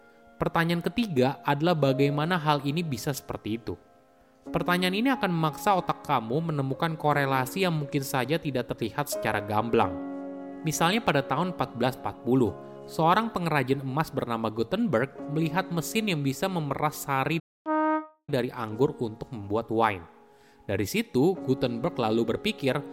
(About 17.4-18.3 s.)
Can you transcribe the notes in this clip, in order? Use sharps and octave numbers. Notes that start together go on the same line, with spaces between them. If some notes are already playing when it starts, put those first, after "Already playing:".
D#4